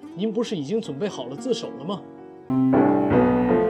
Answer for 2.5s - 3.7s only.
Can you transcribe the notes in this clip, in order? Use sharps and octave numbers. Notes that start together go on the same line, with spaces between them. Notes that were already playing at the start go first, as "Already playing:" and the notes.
Already playing: C3
A1 A2 G3 D4
B1 B2 B3
F3 A3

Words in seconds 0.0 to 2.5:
您不是已经准备好了自首了吗？